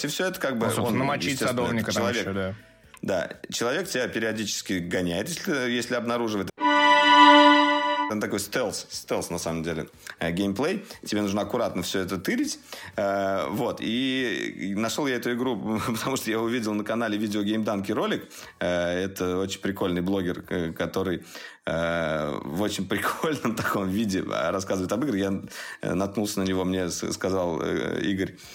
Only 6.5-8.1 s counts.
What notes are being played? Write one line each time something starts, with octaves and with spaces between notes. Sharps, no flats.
D4 B5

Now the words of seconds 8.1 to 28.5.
Он такой стелс, стелс на самом деле, э, геймплей. Тебе нужно аккуратно все это тырить. Э, вот, и нашел я эту игру, потому что я увидел на канале видео геймданки ролик. Э, это очень прикольный блогер, который в очень прикольном таком виде рассказывает об играх. Я наткнулся на него, мне сказал Игорь,